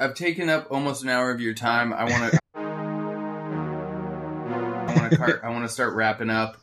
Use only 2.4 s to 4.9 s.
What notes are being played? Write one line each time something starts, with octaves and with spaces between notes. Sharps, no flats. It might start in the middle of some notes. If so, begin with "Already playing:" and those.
D#3 G#3 D#4
D#2 D#3 F#3
A#2 F#3 B3 F4